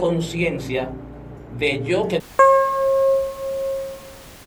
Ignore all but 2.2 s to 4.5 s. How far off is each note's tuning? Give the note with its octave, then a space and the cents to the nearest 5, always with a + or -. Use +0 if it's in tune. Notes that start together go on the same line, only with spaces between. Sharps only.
C#5 -45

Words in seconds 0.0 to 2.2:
conciencia de yo que